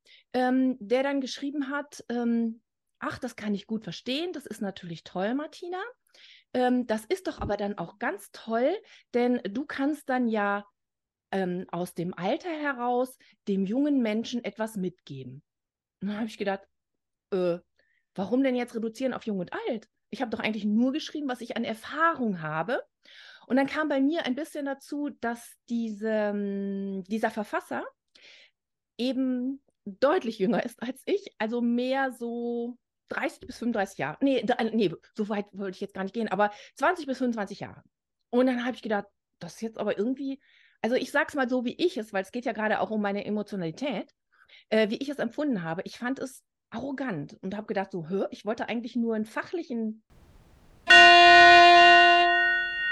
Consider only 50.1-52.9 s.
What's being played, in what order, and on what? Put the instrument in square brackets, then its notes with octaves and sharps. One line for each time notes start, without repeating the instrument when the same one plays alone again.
[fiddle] F4 [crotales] F#6 A#6 F7